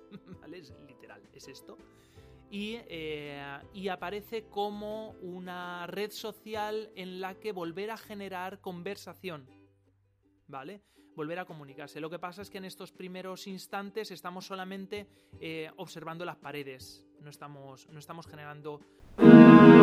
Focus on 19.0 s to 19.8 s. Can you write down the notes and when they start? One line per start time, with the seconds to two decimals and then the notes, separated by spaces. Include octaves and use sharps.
19.21 D#3 F#3 G#3 A#3 B3 E4
19.60 D#3 F#3 B3 E4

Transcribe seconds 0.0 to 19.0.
¿vale? Es literal, es esto. Y, eh, y, aparece como una red social en la que volver a generar conversación. ¿Vale? Volver a comunicarse. Lo que pasa es que en estos primeros instantes estamos solamente observando las paredes. No estamos, no estamos generando